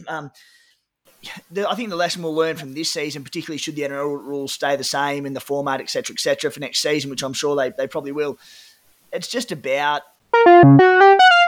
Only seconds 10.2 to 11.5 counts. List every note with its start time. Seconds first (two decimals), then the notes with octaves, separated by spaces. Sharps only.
10.33 A#4
10.46 F4
10.63 C#3
10.79 F#4
11.00 G4
11.19 F#5
11.31 F5